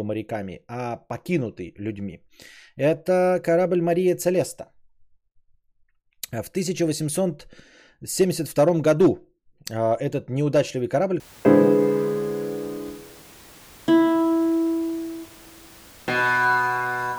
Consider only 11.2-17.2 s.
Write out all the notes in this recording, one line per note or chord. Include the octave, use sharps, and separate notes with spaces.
D3 E3 G#3 B3 E4 C5
E4
B2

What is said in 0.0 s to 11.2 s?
моряками, а покинутый людьми. Это корабль Мария Целеста. В 1872 году этот неудачливый корабль.